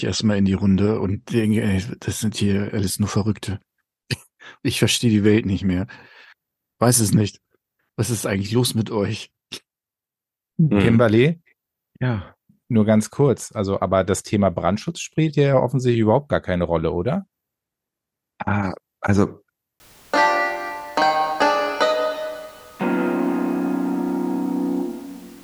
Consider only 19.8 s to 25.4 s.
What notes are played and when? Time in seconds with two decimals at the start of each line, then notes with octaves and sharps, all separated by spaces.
20.14 D4 F4 G4
20.97 D#3 G5
21.40 D4 E4 G#4
21.81 B4 D#5
22.81 F#3 A#3 B3 C#4 D#4 F4